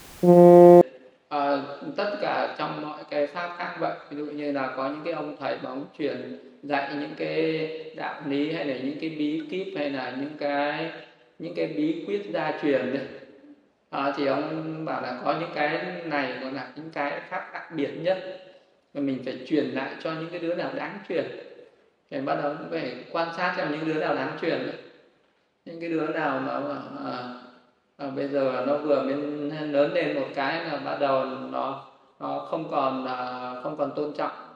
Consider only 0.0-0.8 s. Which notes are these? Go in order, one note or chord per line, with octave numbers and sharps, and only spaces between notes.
F3